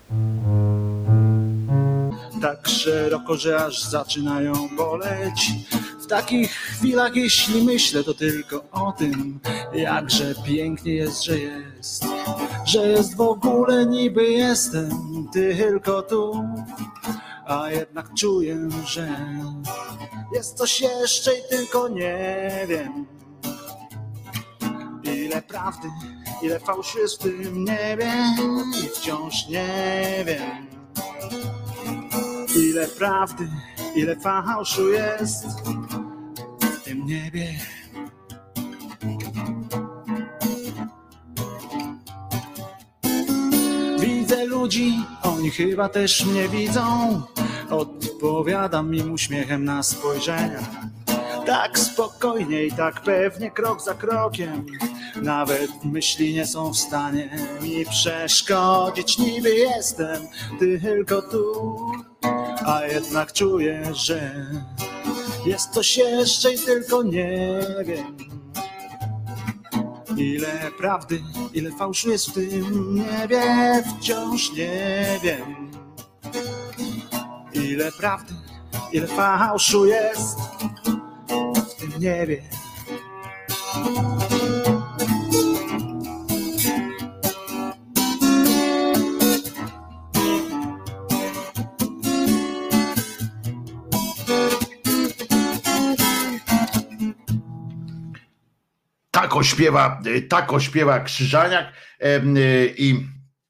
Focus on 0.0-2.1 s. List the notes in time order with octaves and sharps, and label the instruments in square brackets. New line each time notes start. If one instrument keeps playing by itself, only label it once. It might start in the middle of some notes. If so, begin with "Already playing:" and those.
[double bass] A2
G#2
A2
C#3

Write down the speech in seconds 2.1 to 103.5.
tak szeroko, że aż zaczynają boleć. W takich chwilach, jeśli myślę, to tylko o tym, jakże pięknie jest, że jest, że jest w ogóle niby jestem tylko tu, a jednak czuję, że jest coś jeszcze i tylko nie wiem. Ile prawdy, ile fałszu jest w tym niebie i wciąż nie wiem. Ile prawdy, ile fałszu jest tym niebie. Widzę ludzi, oni chyba też mnie widzą. Odpowiadam im uśmiechem na spojrzenia. Tak spokojnie i tak pewnie, krok za krokiem. Nawet myśli nie są w stanie mi przeszkodzić. Niby jestem tylko tu, a jednak czuję, że jest coś jeszcze i tylko nie wiem. Ile prawdy, ile fałszu jest w tym niebie, wciąż nie wiem. Ile prawdy, ile fałszu jest w tym niebie. Tak ośpiewa, tak ośpiewa Krzyżaniak em, y, i